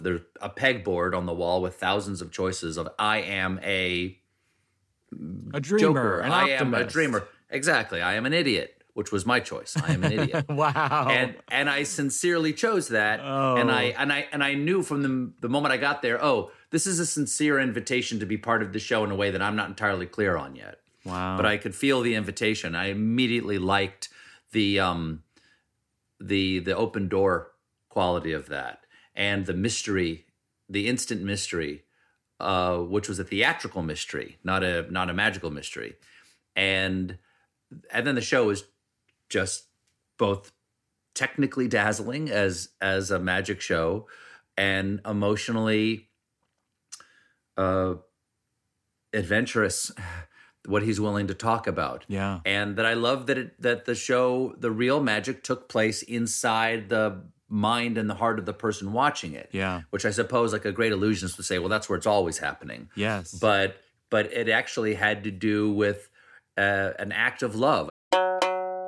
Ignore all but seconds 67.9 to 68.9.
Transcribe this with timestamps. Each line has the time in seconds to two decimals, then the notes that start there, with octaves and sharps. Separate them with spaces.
68.13 F#3
68.42 F#3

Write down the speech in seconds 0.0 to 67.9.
There's a pegboard on the wall with thousands of choices of I am a A dreamer, I am a dreamer. Exactly. I am an idiot, which was my choice. I am an idiot. Wow. and and I sincerely chose that. Oh. And I and I and I knew from the the moment I got there, oh, this is a sincere invitation to be part of the show in a way that I'm not entirely clear on yet. wow. But I could feel the invitation. I immediately liked the um the the open door quality of that and the mystery, the instant mystery, uh, which was a theatrical mystery, not a not a magical mystery. And and then the show is just both technically dazzling as as a magic show and emotionally uh adventurous what he's willing to talk about Yeah. and that i love that it that the show the real magic took place inside the mind and the heart of the person watching it Yeah. which i suppose like a great illusionist would say well that's where it's always happening yes. but but it actually had to do with uh, an act of love.